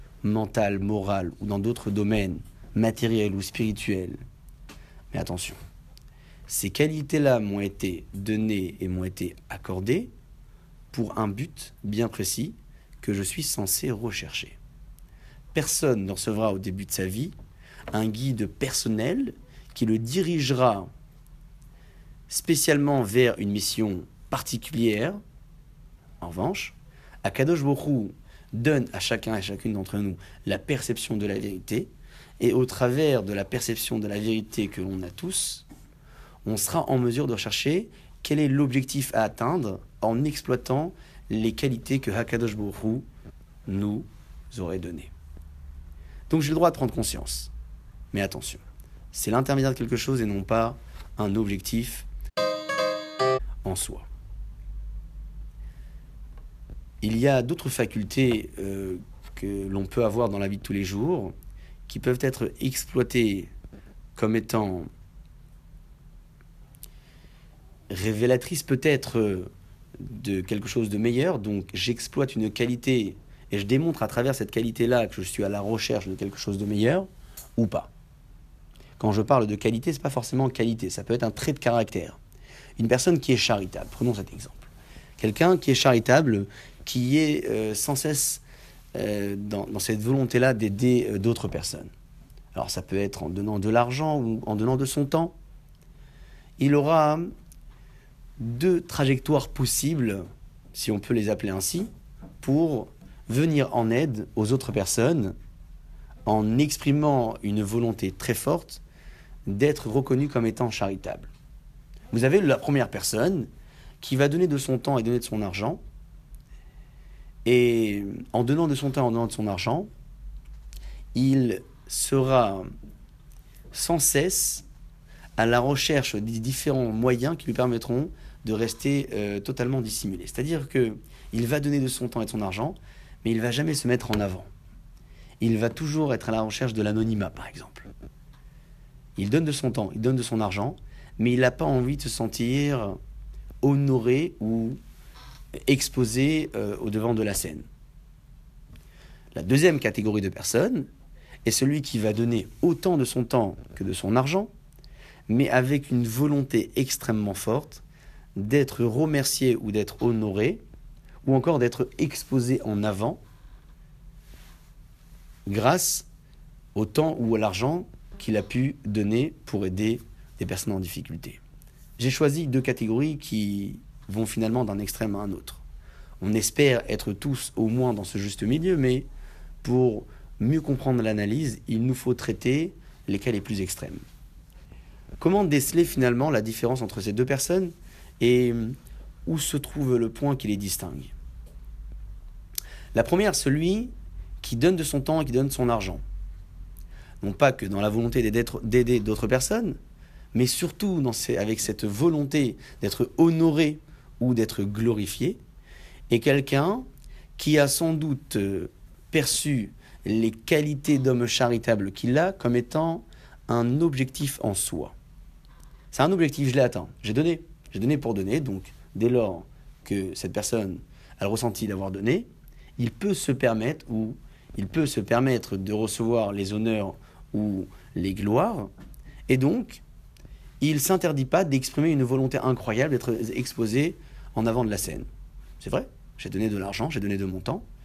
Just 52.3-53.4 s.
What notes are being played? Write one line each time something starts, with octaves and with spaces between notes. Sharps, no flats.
D#4 C5
C#5
D#4 C5
C3 G4